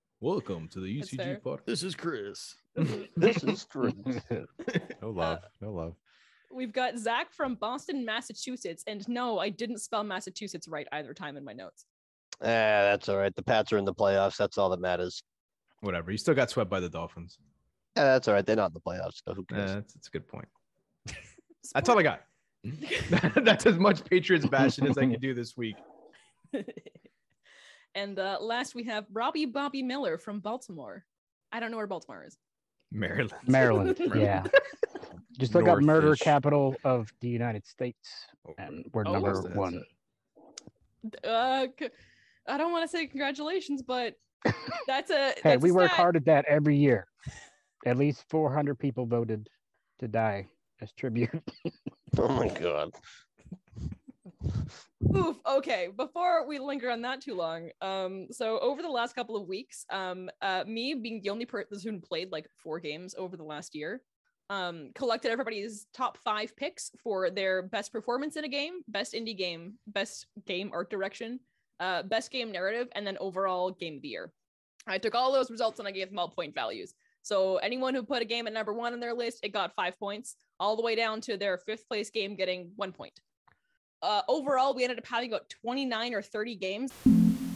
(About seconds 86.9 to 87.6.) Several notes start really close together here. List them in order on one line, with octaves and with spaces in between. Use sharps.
C4 A3 F3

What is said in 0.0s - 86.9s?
Welcome to the UCG podcast. this is Chris. This is Chris. No love, no love. We've got Zach from Boston, Massachusetts, and no, I didn't spell Massachusetts right either time in my notes. Ah, that's all right. The Pats are in the playoffs. That's all that matters. Whatever. You still got swept by the Dolphins. Yeah, that's all right. They're not in the playoffs. So who Uh, cares? that's, that's a good point. That's all I got. that's as much Patriots bashing as I can do this week. and uh, last we have Robbie Bobby Miller from Baltimore. I don't know where Baltimore is. Maryland. Maryland. yeah. Just look up murder North-ish. capital of the United States, and we're Oh, number one. it. Uh, c- I don't want to say congratulations, but that's a Hey, that's we a work hard at that every year. At least 400 people voted to die as tribute. Oh my god. Oof. Okay. Before we linger on that too long, um, so over the last couple of weeks, um, uh, me being the only person who played like four games over the last year, um, collected everybody's top five picks for their best performance in a game, best indie game, best game art direction, uh, best game narrative, and then overall game of the year. I took all those results and I gave them all point values. So anyone who put a game at number one on their list, it got five points, all the way down to their fifth place game getting one point uh, overall, we ended up having about 29 or 30 games.